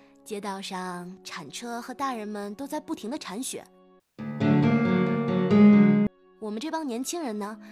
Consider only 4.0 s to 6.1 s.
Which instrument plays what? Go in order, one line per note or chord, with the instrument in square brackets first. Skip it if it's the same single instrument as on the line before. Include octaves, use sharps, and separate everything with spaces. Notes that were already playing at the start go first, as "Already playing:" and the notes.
[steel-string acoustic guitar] D2
D3 F#3 A3
D2 A#3
D3 F#3
D2
D3 F#3
D2 G#3
D3 F#3